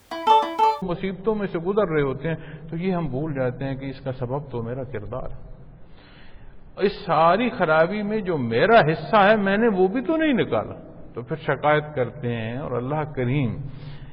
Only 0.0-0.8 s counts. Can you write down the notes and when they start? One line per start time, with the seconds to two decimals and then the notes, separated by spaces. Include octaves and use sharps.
0.11 E4
0.27 A4 D5
0.42 E4
0.59 A4 D5